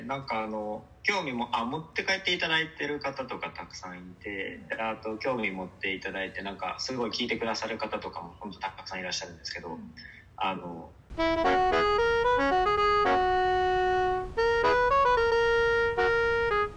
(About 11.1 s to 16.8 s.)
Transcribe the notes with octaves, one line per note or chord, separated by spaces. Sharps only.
E4
E4
A#3 C#4 F#4
B3 E4 G#4
A#4
B4
C#4
F#4
G#4
G#4
A#3 C#4 F#4
A#4
E4 G#4 B4
C#5
B4
A#4
A#4
F#4 A#4
G#4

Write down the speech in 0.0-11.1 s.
なんかあの興味もあ持って帰っていただいてる方とかたくさんいてであと興味持っていただいてなんかすごい聞いてくださる方とかも本当たくさんいらっしゃるんですけど、あの